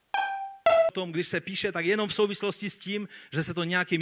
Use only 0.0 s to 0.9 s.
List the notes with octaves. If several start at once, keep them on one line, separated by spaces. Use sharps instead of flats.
G5
E5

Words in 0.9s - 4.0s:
tom, když se píše, tak jenom v souvislosti s tím, že se to nějakým